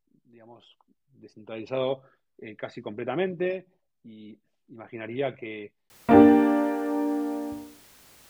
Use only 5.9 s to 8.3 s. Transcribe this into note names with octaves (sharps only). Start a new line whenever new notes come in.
A#3 D4 G4